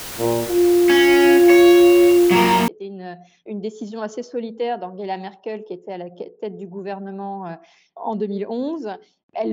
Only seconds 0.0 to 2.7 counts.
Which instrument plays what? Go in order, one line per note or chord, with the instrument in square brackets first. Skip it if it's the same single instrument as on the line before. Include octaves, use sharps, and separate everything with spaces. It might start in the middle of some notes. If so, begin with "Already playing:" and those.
[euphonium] A#2
F4
[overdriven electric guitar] C#4
C#5
F#3 A#3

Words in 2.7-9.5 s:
a été une, décision assez solitaire d'Angela Merkel, qui était à la tête du gouvernement euh, en 2011. Elle